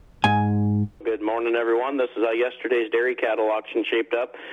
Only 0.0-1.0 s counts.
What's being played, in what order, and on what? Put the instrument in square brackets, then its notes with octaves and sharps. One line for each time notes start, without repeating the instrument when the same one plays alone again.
[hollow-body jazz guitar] G#2 G#5